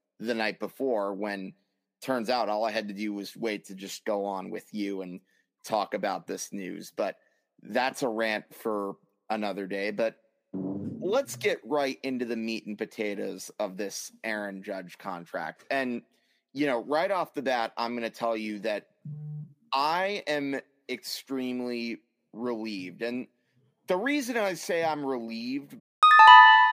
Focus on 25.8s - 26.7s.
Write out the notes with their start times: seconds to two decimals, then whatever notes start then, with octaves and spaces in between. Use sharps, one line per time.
26.03 D#6
26.11 A6
26.19 A5
26.28 B5